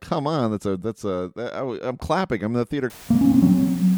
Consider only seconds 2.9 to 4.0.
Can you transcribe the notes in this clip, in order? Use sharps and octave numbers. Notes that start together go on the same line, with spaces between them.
A#3
C#4
C4
F#3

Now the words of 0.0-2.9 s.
Come on, that's a that's a. That, I, am clapping. I'm in the theater